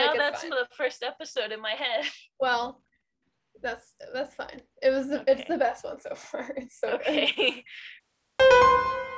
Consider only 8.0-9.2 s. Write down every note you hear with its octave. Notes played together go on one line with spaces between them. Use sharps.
C5
B4
C6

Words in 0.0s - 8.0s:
now it's that's fine. the first episode in my head. Well, that's that's fine. It was the, Okay. it's the best one so far. It's so good. Okay.